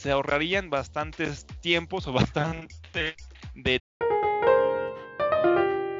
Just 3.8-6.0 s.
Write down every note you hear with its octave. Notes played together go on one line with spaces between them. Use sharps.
A#4
G#4
G#4
A#4
C5
D5
D#5
F4
G4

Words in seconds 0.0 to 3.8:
se ahorrarían bastantes tiempos o bastante de